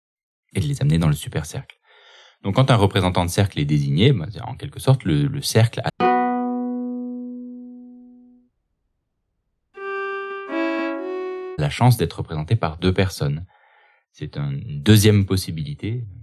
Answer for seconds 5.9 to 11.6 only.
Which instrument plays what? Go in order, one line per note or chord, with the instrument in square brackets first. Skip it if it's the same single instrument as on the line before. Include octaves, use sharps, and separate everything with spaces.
[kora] B3 F#4 B4
[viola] G4
C#4 E4
F#4